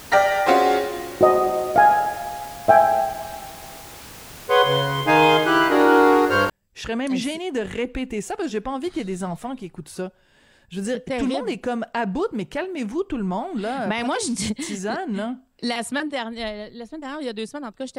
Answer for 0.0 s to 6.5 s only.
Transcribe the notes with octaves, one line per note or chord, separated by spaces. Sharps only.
D5 G5 F6 A#6 B6
C#4 F4 F#4 G#4 C5
F#4 C5 D#5
F5 G#5
E5 G5 G#5
G#4 B4 C#5 F#5 C6
C#3 C6
D#3 D#4 G#4 F5 G#5 C6
E4 G4 F#6
D4 F#4 G#4 A#4
G2 C5 C#5 F6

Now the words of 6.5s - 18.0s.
Je serais même Hey, gênée de répéter ça parce que j'ai pas envie qu'il y ait des enfants qui écoutent ça. Je veux dire, tout le monde est comme à bout, mais calmez-vous tout le monde, là. Ben, moi, je dis- tisane, là. La semaine dernière, la semaine dernière, il y a deux semaines, en tout cas, j'étais